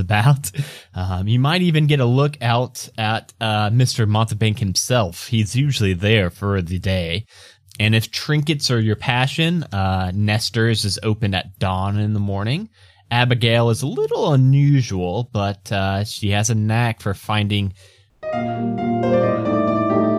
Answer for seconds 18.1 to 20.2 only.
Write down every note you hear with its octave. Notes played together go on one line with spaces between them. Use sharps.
D#5
A#2 F5
G3 A#3
A#2 F5
G3 A#3 C5
D5
A2 D#5
A3 D#4 D5
A2 D5
A3 D#4 G4